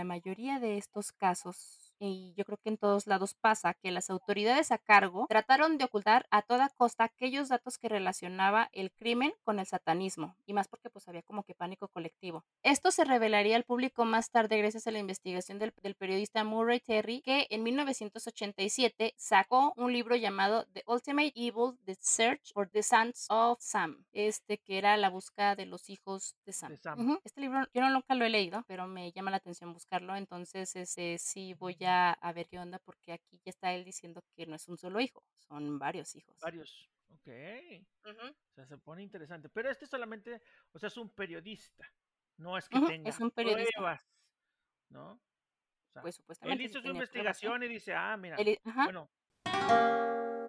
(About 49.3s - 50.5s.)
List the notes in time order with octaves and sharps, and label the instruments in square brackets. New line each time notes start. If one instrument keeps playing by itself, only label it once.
[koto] F#4
G4
C#4
A#3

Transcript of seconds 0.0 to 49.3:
mayoría de estos casos, y yo creo que en todos lados pasa, que las autoridades a cargo trataron de ocultar a toda costa aquellos datos que relacionaba el crimen con el satanismo, y más porque pues había como que pánico colectivo. Esto se revelaría al público más tarde gracias a la investigación del, del periodista Murray Terry, que en 1987 sacó un libro llamado The Ultimate Evil, The Search for the Sons of Sam, este que era la búsqueda de los hijos de Sam. De Sam. Ujú. Este libro yo no nunca lo he leído, pero me llama la atención buscarlo, entonces ese sí voy a, a ver qué onda porque aquí ya está él diciendo que no es un solo hijo, son varios hijos. Varios. Ok. Ujú. O sea, se pone interesante. Pero este solamente, o sea, es un periodista. No es que Ujú, tenga es un periodista. pruebas. ¿No? O sea, Pues él supuestamente hizo sí su investigación y dice, ah, mira, Él- bueno,